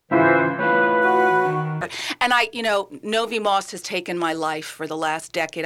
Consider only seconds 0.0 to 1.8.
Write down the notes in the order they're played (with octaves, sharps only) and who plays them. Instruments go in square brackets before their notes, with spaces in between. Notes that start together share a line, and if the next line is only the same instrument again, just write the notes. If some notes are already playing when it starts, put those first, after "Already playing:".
[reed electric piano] G#2 E4 F4 [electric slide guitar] C#3 [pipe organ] E3 C5 E5
[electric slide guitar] A2 E3 F4 [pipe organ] B4 [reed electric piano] C#5
[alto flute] F#4
[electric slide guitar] D#3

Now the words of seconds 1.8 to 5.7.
right. And I, you know, Novy Most has taken my life for the last decade.